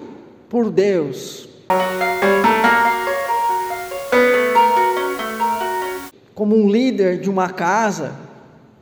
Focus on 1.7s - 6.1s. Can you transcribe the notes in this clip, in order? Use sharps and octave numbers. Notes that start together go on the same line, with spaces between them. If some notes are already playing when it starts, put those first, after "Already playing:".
Already playing: F#3 A#4
F#4
F5
G3 C#5
A3 A#4
A#3 F#4
F5
C#5
A#4
F#4
F5
C#5
B3 C#4
A3
A#4
F#4
C#4
A3
A#4
F#4
C#4